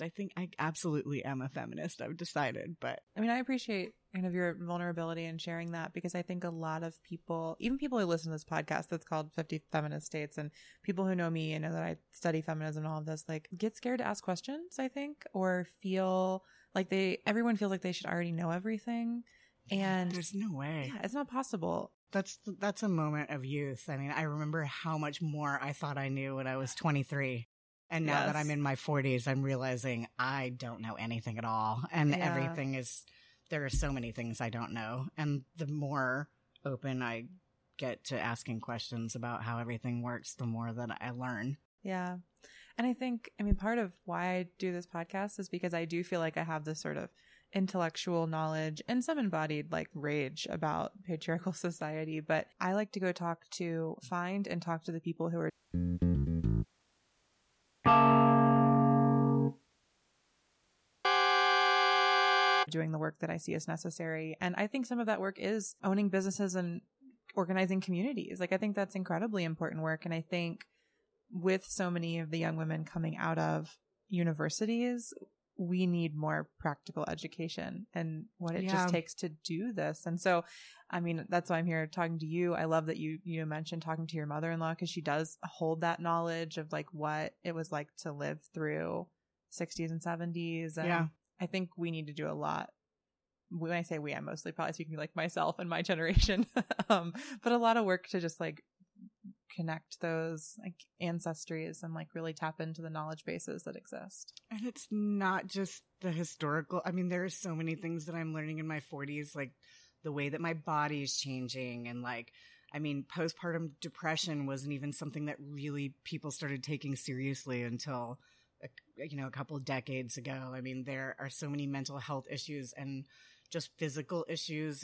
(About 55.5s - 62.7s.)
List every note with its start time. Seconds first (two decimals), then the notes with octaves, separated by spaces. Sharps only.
55.74 F2
56.02 F2
56.15 C#2
56.27 E2
56.44 A1
57.86 C#3 A#3 E5 F5 A5 D6
61.05 G4 C5 F#5 G#5 D6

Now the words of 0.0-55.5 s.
I think I absolutely am a feminist. I've decided, but I mean, I appreciate kind of your vulnerability and sharing that because I think a lot of people, even people who listen to this podcast that's called 50 Feminist States and people who know me and know that I study feminism and all of this, like get scared to ask questions, I think, or feel like they, everyone feels like they should already know everything. And there's no way. yeah, it's not possible. That's that's a moment of youth. I mean, I remember how much more I thought I knew when I was 23. And now Yes. that I'm in my 40s, I'm realizing I don't know anything at all. And Yeah. everything is there are so many things I don't know. And the more open I get to asking questions about how everything works, the more that I learn. Yeah. And I think, I mean, part of why I do this podcast is because I do feel like I have this sort of intellectual knowledge and some embodied like rage about patriarchal society. But I like to go talk to, find and talk to the people who are